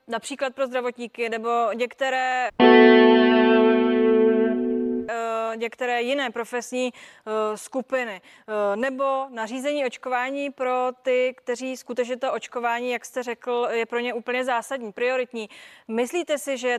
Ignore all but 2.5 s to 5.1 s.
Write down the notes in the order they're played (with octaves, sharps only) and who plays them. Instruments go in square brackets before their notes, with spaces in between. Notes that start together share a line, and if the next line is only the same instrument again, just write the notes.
[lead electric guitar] A3 [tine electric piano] B3 F#4 A4